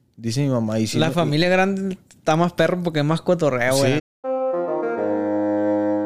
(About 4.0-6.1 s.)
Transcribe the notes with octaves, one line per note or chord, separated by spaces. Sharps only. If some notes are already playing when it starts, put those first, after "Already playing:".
C4
F3
D#3
A#3
G#2